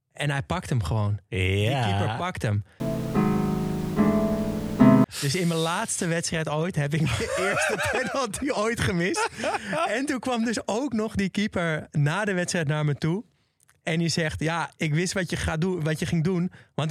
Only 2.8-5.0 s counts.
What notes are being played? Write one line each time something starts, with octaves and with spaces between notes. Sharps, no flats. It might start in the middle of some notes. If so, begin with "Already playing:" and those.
Already playing: C3 E3 A3 D#4
G#2 D#3 F#3
G#2 E3 A3 D4
C3 D#3 G#3 B3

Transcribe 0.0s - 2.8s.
En hij pakt hem gewoon. Die keeper pakt hem.